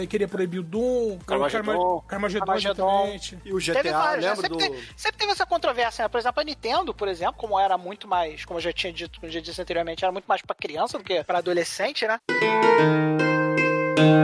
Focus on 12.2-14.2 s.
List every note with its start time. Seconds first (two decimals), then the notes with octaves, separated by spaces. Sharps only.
12.29 B4
12.41 A3
12.62 A#4
12.78 D#3
13.19 C5
13.57 C5
13.97 D#3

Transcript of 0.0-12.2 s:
Aí queria proibir o Doom, Carmageddon. o Carma- Carmageddon. E o Teve GTA, vários, né? lembra sempre, do... teve, sempre teve essa controvérsia, né? Por exemplo, a Nintendo, por exemplo, como era muito mais, como eu já tinha dito, como eu já disse anteriormente, era muito mais pra criança do que pra adolescente, né?